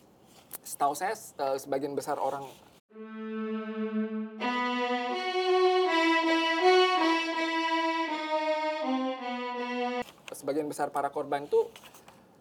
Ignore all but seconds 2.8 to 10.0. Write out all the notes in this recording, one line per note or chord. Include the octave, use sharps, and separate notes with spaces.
A3
B3
F#4
E4
E4
F#4
E4
E4
D#4
C4
B3
B3